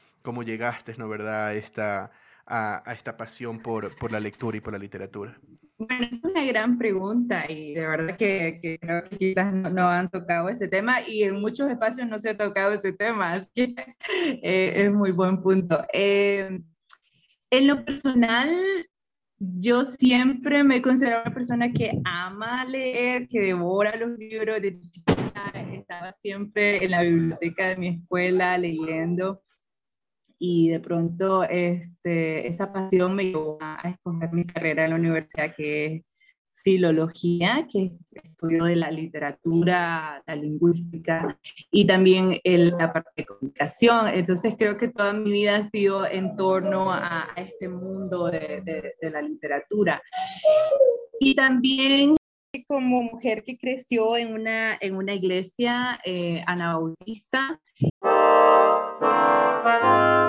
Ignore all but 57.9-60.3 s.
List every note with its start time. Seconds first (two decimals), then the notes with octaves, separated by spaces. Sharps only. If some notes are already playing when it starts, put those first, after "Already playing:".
58.04 G3 A#3 D#4 G4 A4 C5
59.01 D3 E3 A3 A#3 C4 D4
59.64 A#3
59.82 G#2 C4 F4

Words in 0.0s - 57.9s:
cómo llegaste, ¿no verdad?, a esta, a, esta pasión por, por, la lectura y por la literatura. Bueno, es una gran pregunta y de verdad que, que quizás no, han tocado ese tema y en muchos espacios no se ha tocado ese tema, así que eh, es muy buen punto. Eh, en lo personal, yo siempre me considero una persona que ama leer, que devora los libros. De estaba siempre en la biblioteca de mi escuela leyendo y de pronto este, esa pasión me llevó a escoger mi carrera en la universidad que es filología, que es estudio de la literatura, la lingüística y también la parte de comunicación. Entonces creo que toda mi vida ha sido en torno a, este mundo de, de, la literatura. Y también como mujer que creció en una, en una iglesia eh, anabautista,